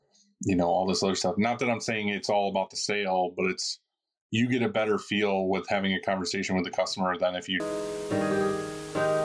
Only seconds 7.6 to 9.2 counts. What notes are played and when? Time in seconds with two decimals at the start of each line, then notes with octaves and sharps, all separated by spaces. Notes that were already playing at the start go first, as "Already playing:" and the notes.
Already playing: E3 G#3 D#4 G#4
8.10 G2 D#3 G3 A#4
8.21 G#4
8.31 G4
8.41 G#4
8.95 D#3 G#3 D#4 G4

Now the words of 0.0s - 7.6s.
you know all this other stuff. Not that I'm saying it's all about the sale, but it's you get a better feel with having a conversation with the customer than if you